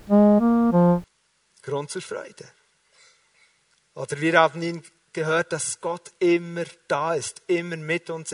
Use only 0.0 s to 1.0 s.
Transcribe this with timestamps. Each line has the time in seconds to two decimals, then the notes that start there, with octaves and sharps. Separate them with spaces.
0.10 G#3
0.40 A#3
0.72 F3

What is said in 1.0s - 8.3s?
Grund zur Freude. Oder wir haben ihn gehört, dass Gott immer da ist, immer mit uns